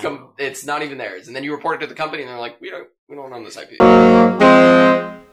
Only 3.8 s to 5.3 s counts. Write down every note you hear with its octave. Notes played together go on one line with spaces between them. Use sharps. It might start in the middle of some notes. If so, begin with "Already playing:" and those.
Already playing: G#2 F#3 A#3
F3 G#3 C4